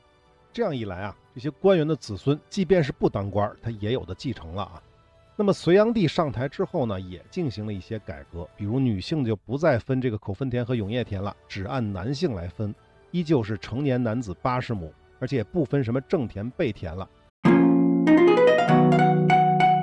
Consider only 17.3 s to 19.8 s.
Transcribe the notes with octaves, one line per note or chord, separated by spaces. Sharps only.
F3 A#3 C#4 F4
D#4
F4
G#4
B4
D#5
F5
D#3 F#3 B3 F#5
F5
F#5
F#5
F#5